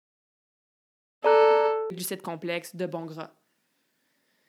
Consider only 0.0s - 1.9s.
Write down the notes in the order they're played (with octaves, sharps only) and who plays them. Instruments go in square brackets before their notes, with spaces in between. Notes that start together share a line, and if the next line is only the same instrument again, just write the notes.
[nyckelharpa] A4 [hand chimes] D5 A#5 F#6